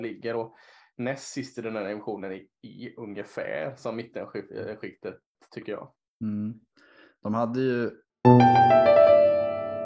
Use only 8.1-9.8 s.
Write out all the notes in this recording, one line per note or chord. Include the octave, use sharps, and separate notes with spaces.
B2 A5
G5
G5
E5
D5
E5
D5